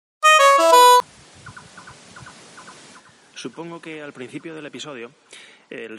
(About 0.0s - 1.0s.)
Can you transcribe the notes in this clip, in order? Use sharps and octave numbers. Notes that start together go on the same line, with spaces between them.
D#5
C#5
E4
B4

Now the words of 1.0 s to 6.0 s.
Supongo que al principio del episodio el